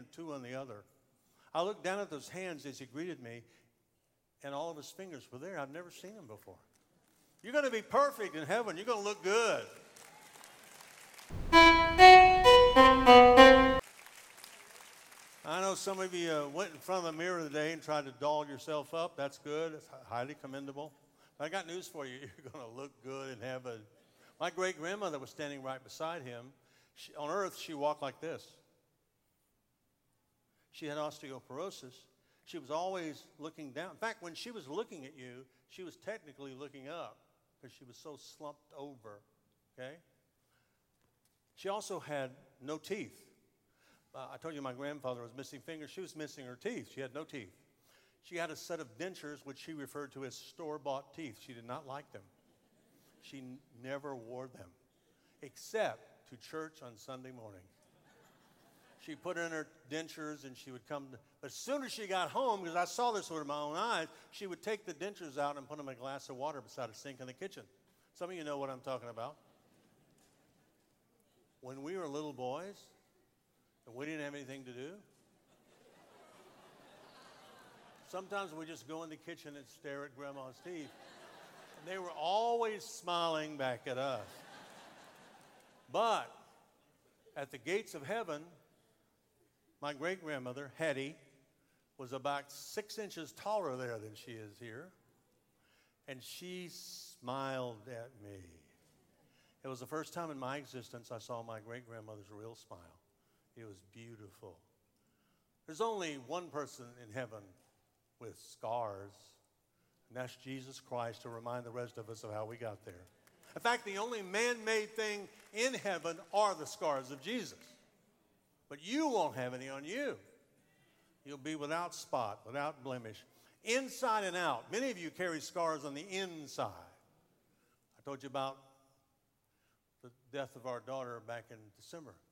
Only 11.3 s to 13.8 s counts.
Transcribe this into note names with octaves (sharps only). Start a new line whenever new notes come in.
E4
F#4
B4
C4
B3
C4